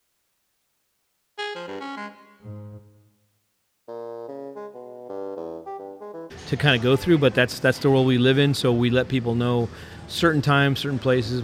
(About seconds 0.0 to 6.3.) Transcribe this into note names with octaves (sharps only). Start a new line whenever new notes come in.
G#4
F3
G2
C#4
G#3
G#2
A#2
C#3
G#3
B2
G2
E2
G4
G2
G#3
E3